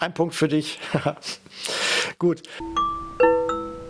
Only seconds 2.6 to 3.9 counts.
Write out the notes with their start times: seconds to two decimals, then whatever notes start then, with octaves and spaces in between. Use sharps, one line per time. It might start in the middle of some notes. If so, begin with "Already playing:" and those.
Already playing: E4
2.77 D6
3.20 E4 B4
3.49 E6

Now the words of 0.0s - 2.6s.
Ein Punkt für dich. Gut,